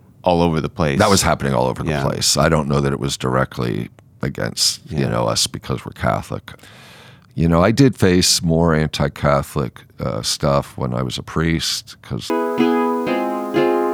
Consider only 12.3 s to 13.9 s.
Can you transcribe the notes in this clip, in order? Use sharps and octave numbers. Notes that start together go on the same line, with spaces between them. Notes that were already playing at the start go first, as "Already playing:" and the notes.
Already playing: B3 E4 G#4 B4
B3 E4 G#4 B4
G#3 C4 F4 G#4
G#3 C4 F4 G#4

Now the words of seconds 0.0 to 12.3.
all over the place. That was happening all over the Yeah. place. I don't know that it was directly against you know us because we're Catholic. You know, I did face more anti-Catholic uh, stuff when I was a priest because